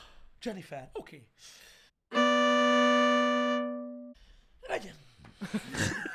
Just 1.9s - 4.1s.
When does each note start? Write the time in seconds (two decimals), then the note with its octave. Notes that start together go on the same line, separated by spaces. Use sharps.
2.13 B3 D5